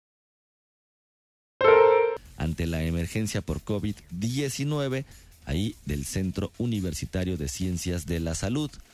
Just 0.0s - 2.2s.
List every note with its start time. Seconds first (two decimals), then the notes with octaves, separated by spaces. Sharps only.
1.61 C5
1.64 A4
1.68 A#4